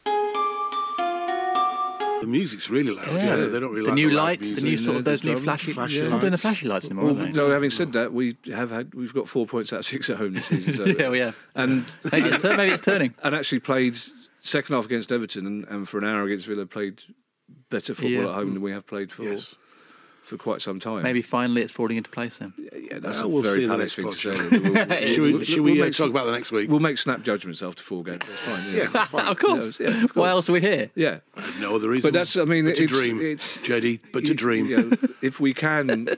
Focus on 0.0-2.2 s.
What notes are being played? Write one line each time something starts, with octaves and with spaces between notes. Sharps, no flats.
G#4
D6
D6
F4
F#4
D6
G#4